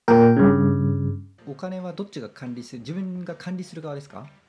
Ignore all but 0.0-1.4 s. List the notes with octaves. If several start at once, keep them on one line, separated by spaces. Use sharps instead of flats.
A#2 A#4 G5
G2 C#3